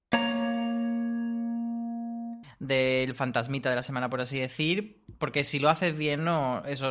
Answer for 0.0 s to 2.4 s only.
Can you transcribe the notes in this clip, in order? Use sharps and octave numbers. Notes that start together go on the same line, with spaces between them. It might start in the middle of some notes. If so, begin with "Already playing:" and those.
A#3 C#5 A#5